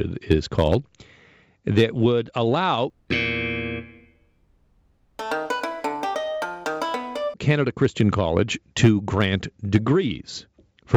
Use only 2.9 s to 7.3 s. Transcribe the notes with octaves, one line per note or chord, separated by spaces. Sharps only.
E2 A#2
A3
D#3
B4
E4
D3
G4
D#5
F3
D#3
E4
B3
D5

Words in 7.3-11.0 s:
Canada Christian College to grant degrees. For